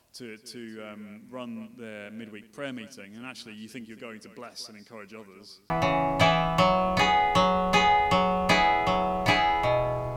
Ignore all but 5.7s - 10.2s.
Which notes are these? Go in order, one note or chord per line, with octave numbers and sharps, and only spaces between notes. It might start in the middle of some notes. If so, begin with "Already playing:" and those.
Already playing: E3 B3 E4
C#3
E3 B3 E4
F#3
B3 G#4
F#3
B3 G#4
F#3
B3 E4 G#4
F#3
B3 E4 G#4
B2